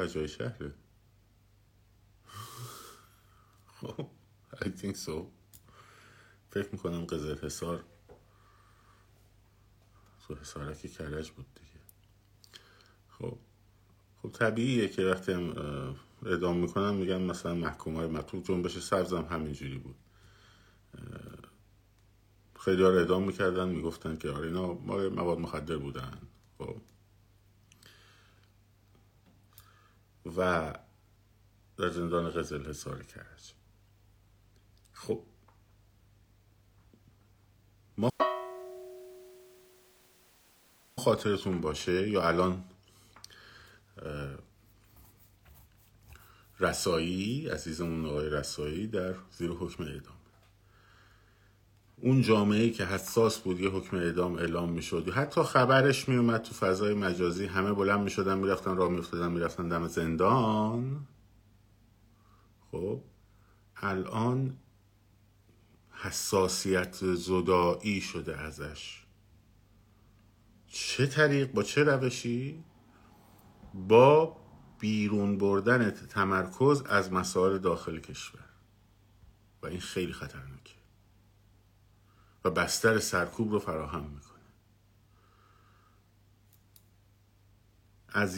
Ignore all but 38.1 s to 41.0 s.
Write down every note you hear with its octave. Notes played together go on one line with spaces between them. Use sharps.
F#4 D#5 E5 B5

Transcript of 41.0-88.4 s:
خاطرتون باشه یا الان رسایی عزیزمون آقای رسایی در زیر حکم اعدام. اون جامعه که حساس بود یه حکم اعدام اعلام می‌شد. حتی خبرش میومد تو فضای مجازی همه بلند می‌شدن می‌رفتن راه میافتادن می‌رفتن دم زندان. خب الان حساسیت زدایی شده ازش. چه طریق با چه روشی؟ با بیرون بردن تمرکز از مسائل داخل کشور. و این خیلی خطرناکه. و بستر سرکوب رو فراهم می‌کنه. از